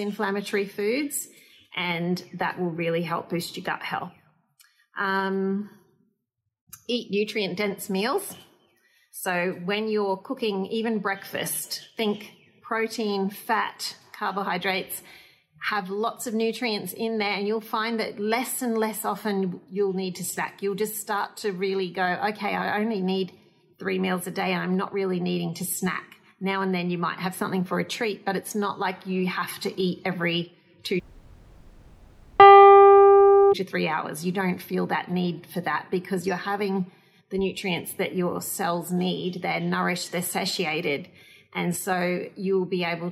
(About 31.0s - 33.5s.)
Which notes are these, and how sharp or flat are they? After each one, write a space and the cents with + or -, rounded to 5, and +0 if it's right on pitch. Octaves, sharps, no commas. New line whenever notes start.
G4 +25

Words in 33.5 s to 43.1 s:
to three hours. You don't feel that need for that because you're having the nutrients that your cells need. They're nourished, they're satiated. And so you'll be able